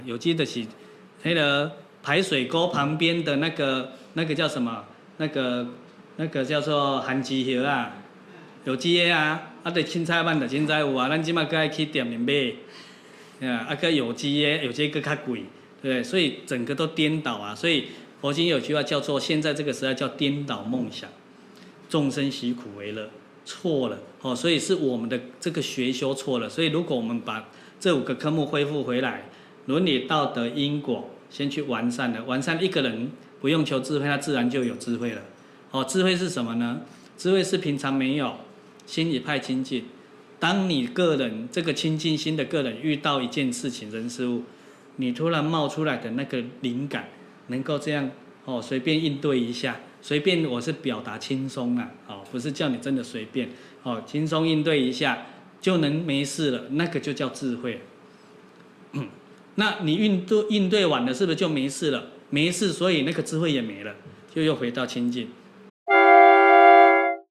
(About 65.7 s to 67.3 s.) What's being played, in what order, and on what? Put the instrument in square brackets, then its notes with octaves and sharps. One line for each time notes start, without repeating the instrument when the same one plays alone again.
[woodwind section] E4 C#5 F5 [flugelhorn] G4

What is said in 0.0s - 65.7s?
有机的是那个排水沟旁边的那个那个叫什么？那个那个叫做含积叶啊。有机的啊，啊，对青菜版的青菜有啊，咱即马该去店里买，啊，啊个有机的，有机个较贵，对，所以整个都颠倒啊，所以佛经有句话叫做，现在这个时代叫颠倒梦想，众生习苦为乐，错了，哦，所以是我们的这个学修错了，所以如果我们把这五个科目恢复回来，伦理道德因果先去完善了，完善一个人不用求智慧，他自然就有智慧了，哦，智慧是什么呢？智慧是平常没有。心一派清净，当你个人这个清净心的个人遇到一件事情、人事物，你突然冒出来的那个灵感，能够这样哦，随便应对一下，随便我是表达轻松啊，哦，不是叫你真的随便哦，轻松应对一下就能没事了，那个就叫智慧。嗯，那你应对应对完了，是不是就没事了？没事，所以那个智慧也没了，就又回到清净。